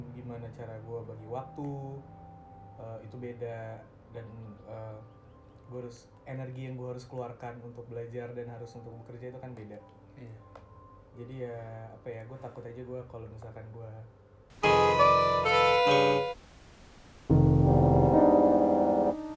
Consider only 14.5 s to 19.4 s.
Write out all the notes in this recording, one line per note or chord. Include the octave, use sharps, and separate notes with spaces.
F2 C3 D#3 G#4 B4 B5
D5
A4 B4 F5
G2 C#3 C#6
F1 D#3
E2 G#2 G3
D4 D#4